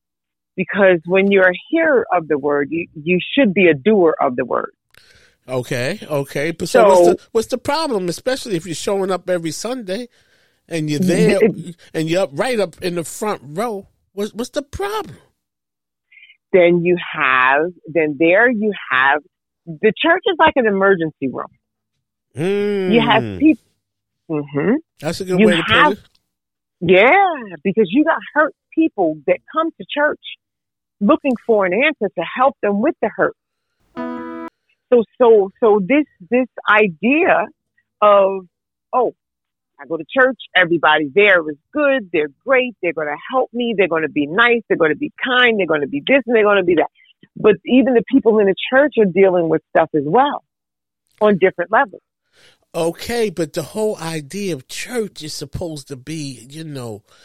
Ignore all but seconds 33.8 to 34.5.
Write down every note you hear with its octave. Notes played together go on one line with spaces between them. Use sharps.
B3 E4
B3